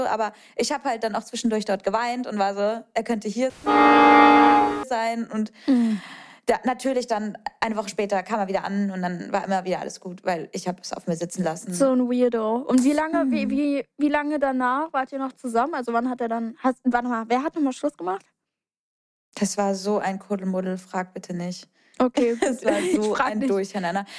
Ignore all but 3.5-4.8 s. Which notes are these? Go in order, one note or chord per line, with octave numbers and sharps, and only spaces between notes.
B1 G#2 A#3 D4 G#4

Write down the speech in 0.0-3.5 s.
Aber ich habe halt dann auch zwischendurch dort geweint und war so, er könnte hier